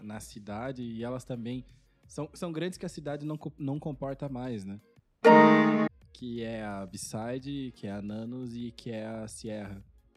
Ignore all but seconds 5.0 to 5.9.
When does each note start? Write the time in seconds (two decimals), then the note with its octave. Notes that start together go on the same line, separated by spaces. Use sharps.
5.24 D#3 G#3 A3 A#4 D#5 A#5